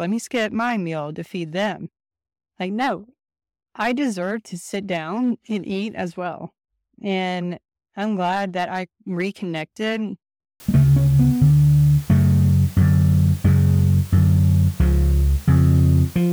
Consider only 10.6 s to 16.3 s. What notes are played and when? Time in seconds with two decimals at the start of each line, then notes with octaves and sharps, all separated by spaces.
10.68 G#3
10.74 D2 C#3 A3
10.96 C#4
11.19 B3
11.41 D2 D3
12.09 F#2 C#3 A3
12.77 F#2 D3
13.44 F#2 C#3 G#3
14.12 F#2 D3
14.79 C#2 C#3 F3
15.47 F2 C#3
16.16 F3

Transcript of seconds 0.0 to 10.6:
Let me skip my meal to feed them. Like, no, I deserve to sit down and eat as well. And I'm glad that I reconnected